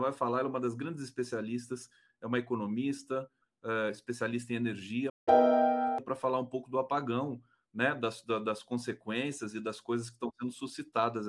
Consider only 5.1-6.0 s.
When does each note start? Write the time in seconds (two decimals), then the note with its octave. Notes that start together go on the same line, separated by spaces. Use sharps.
5.27 B3 A#4 D#5 E5 G5